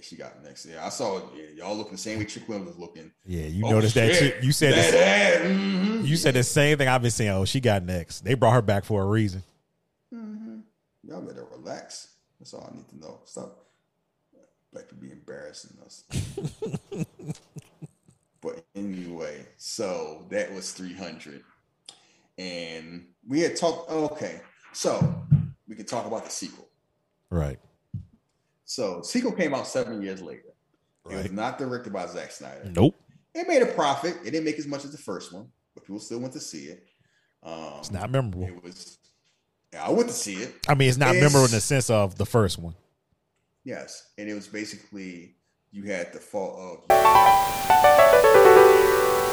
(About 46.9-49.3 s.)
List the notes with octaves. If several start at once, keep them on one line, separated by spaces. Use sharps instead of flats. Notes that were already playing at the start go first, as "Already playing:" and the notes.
Already playing: F#4 A4 C#5 D5 E5 G5
A5 C#6
G5 B5
G5 B5
F#5 A5
D5 F#5
C#5 E5
B4 D5
A4 C#5
G4 B4
F#4 A4
G4 B4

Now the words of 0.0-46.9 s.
she got next. Yeah, I saw yeah, y'all looking the same way Trick Williams was looking. yeah, you Oh, noticed that shit. too. You said that. that, mhm. you said the same thing I've been saying. Oh, she got next. They brought her back for a reason. Y'all better relax. That's all I need to know. Stop. Like to be embarrassing us. but anyway, so that was 300. And we had talked. Okay, so we can talk about the sequel. Right. So sequel came out seven years later. It was not directed by Zack Snyder. Nope. It made a profit. It didn't make as much as the first one, but people still went to see it. Um, It's not memorable. It was. I went to see it. I mean, it's not It's- memorable in the sense of the first one. Yes, and it was basically you had the fault of